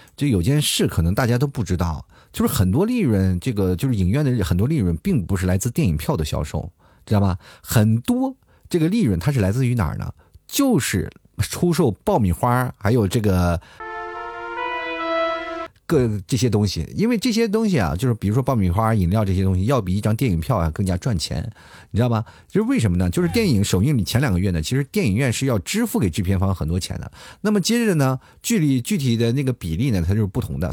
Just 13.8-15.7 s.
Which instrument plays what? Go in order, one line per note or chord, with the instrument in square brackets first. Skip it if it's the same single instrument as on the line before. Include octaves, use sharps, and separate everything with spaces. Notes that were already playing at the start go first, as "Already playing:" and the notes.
Already playing: [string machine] F4 [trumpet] A4
[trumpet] A#4
[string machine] E4 [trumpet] B4
[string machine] F4 [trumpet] E5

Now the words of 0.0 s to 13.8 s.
就有件事，可能大家都不知道，就是很多利润，这个就是影院的很多利润，并不是来自电影票的销售，知道吧？很多这个利润它是来自于哪儿呢？就是出售爆米花，还有这个。